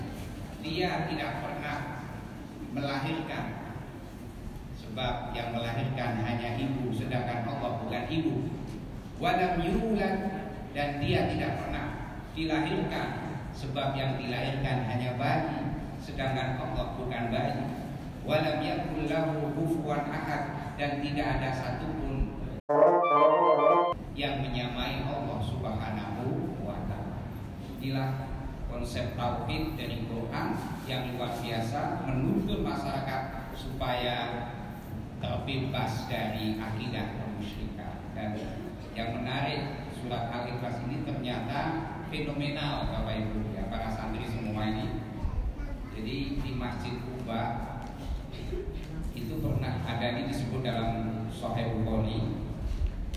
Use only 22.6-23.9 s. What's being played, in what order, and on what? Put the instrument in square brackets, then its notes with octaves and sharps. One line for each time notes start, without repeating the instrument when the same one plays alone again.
[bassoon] D3
D#3
F3
[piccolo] D6
[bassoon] D3
[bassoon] D#3 [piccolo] C6
[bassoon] D#3 [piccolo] A#5
[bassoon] F3
[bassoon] D#3 [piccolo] C6
[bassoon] D3
[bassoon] D#3 [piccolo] D6
[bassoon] F3 [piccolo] C6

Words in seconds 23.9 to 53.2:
yang menyamai Allah Subhanahu wa taala. Inilah konsep tauhid dari Quran yang luar biasa menuntut masyarakat supaya terbebas dari akidah kemusyrikan. Dan yang menarik surat Al-Ikhlas ini ternyata fenomenal Bapak Ibu ya para santri semua ini. Jadi di Masjid Kuba pernah ada ini disebut dalam Sahih Bukhari